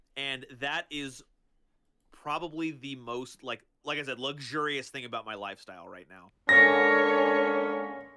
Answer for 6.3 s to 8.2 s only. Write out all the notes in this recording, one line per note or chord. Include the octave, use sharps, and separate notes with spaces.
D3 G#3 A#3 C#4 C#5 A#6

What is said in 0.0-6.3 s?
and that is probably the most like like I said luxurious thing about my lifestyle right now.